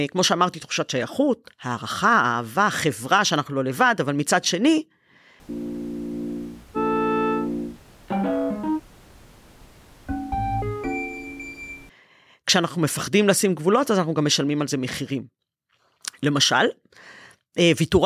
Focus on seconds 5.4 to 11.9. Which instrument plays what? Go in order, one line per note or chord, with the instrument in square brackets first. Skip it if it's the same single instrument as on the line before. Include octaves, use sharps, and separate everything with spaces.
[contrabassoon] A#1
[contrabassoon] A#1 [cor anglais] A4
[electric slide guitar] F#3 G3 G5
C#4 B4 D#5 E5
G#3
D#4
[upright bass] A3 D#4 [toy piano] C#4
[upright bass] G#1 A2 [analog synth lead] G5
[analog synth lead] G#4
[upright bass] B3 E4 [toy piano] C#4 F4 A4 [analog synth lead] D7
[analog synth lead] D7